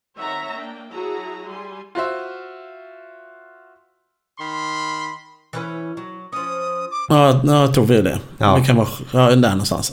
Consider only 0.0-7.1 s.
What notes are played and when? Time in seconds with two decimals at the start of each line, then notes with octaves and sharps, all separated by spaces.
0.17 D#3 C4 C#5 E5 F#5 A#5
0.54 A#3 D4 G5
0.93 F#3 E4 F#4 G#4 A5 A#5
1.46 G3 G#5 C6
1.95 F4 F#4 C5 E5
4.39 D#3 B5 C6
5.53 E3 C#4 B4
5.97 F#3
6.32 F3 C#4 D#6
6.91 D6